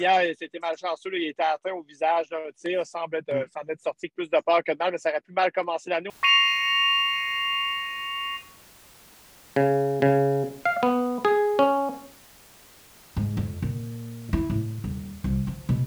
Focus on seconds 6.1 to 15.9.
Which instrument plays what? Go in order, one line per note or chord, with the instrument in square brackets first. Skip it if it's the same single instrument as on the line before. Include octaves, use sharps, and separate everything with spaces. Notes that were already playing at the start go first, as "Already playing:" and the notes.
[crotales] C#6 A#6 C7 C#7 D#7 F7
[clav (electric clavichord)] C#3
C#3
F5
B3
G#4
C#4
[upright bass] G#2
F2
A#2
E4
A2
D#1
C2
F3
B2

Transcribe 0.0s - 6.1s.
Hier, c'était malchanceux. il était atteint au visage d'un tir. Semble être, mm. être sorti plus de peur que de mal, mais ça aurait pu mal commencer l'année.